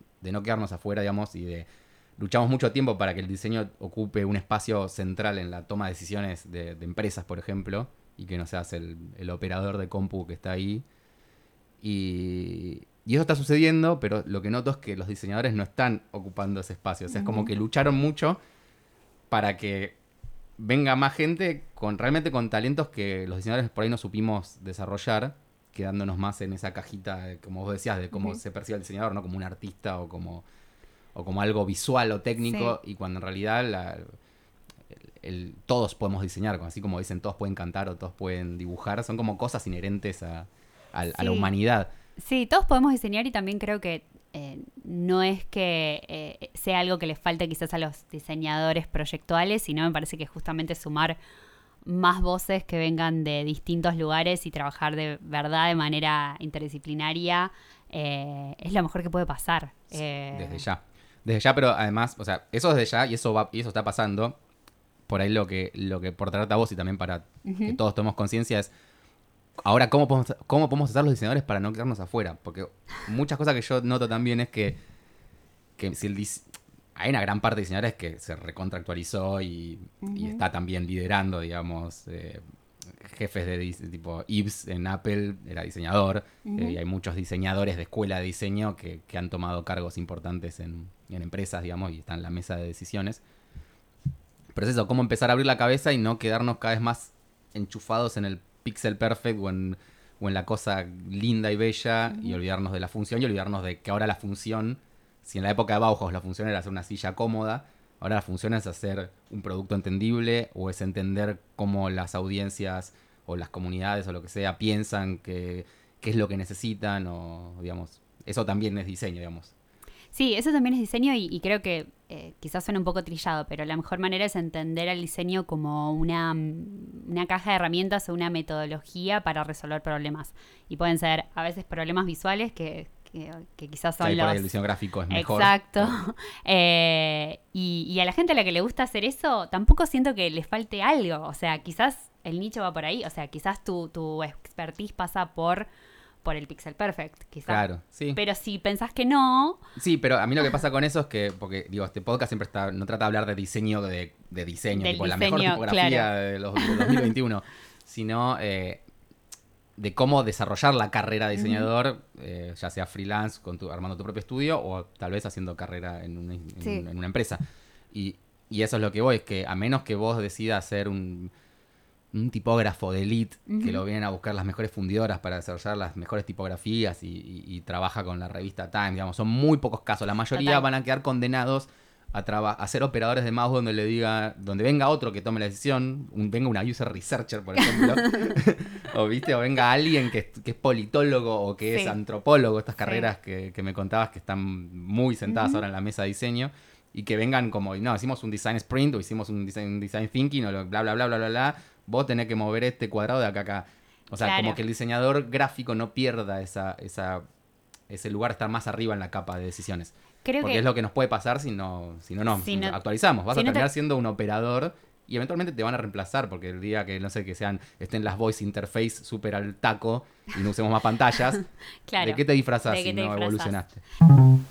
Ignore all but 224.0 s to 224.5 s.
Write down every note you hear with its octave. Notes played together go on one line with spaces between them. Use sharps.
E3
C#3
C3